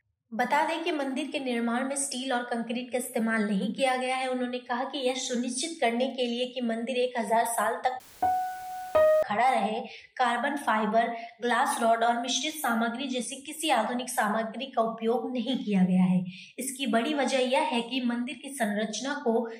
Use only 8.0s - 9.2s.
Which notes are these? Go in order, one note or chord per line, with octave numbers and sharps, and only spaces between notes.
F#5
D#5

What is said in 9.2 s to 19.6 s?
खड़ा रहे। कार्बन फाइबर, ग्लास रॉड और मिश्रित सामग्री जैसी किसी आधुनिक सामग्री का उपयोग नहीं किया गया है। इसकी बड़ी वजह यह है कि मंदिर की संरचना को